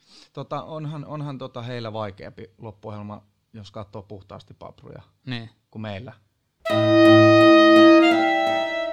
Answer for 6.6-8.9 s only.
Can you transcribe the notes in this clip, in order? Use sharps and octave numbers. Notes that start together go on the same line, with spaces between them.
E5
A2 D#5
A2
A2
A#3
F5
G3 E5
D#4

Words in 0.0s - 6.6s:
Tota, onhan onhan tota heillä vaikeampi loppuohjelma, jos katsoo puhtaasti papruja, Niin. kuin meillä.